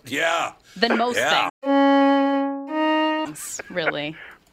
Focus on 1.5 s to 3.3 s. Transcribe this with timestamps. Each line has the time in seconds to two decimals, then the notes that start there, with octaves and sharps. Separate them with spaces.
1.66 C#4
2.71 D#4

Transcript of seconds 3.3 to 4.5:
things, really.